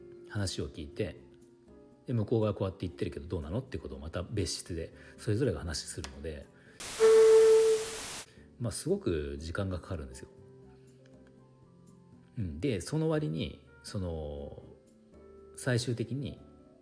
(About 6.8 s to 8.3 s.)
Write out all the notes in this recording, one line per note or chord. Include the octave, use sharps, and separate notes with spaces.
A4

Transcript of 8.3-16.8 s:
まあ、すごく時間がかかるんですよ。うん、でその割にその最終的に